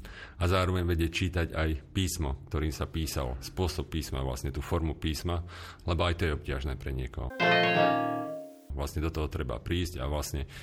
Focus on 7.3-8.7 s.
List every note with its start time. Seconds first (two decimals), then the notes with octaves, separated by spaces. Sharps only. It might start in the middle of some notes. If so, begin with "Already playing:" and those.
Already playing: C4
7.40 A#2 F3 A3 C5
7.51 D#5
7.63 C#5
7.74 D#3 A#3 C#4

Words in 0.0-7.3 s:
a zároveň vedieť čítať aj písmo, ktorým sa písal, spôsob písma, vlastne tú formu písma, lebo aj to je obťažné pre niekoho.